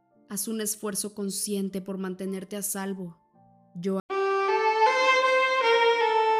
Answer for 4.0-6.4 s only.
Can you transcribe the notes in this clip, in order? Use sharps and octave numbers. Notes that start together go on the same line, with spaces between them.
G4
A4
C5
C5
A#4
A4